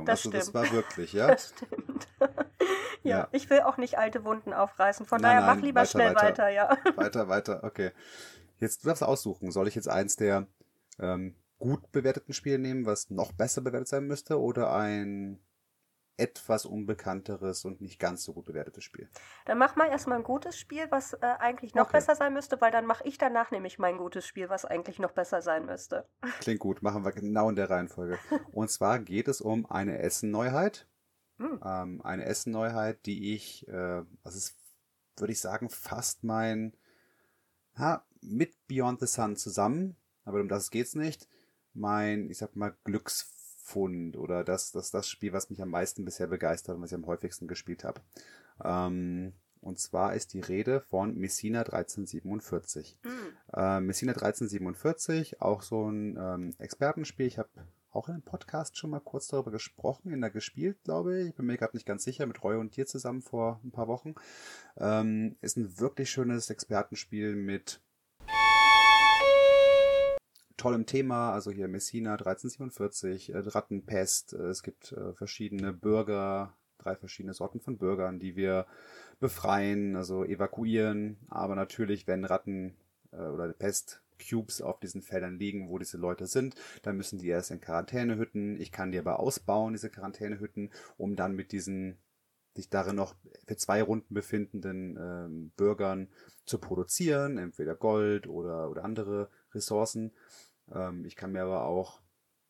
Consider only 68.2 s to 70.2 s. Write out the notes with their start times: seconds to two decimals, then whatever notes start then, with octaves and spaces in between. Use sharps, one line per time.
68.32 A5 C#6
69.23 C#5